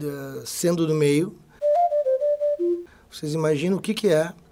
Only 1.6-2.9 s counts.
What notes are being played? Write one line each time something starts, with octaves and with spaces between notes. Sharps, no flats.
D5
F5
D5
C5
D5
D5
F4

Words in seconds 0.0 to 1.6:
sendo do meio,